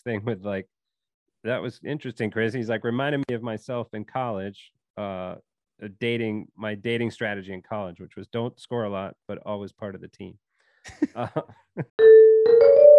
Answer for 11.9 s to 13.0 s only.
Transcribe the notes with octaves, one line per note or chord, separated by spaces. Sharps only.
A4
A#4
C#5
D5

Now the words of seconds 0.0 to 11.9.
thing with like that was interesting, Chris. He's like reminded me of myself in college, uh, dating my dating strategy in college, which was don't score a lot, but always part of the team. uh,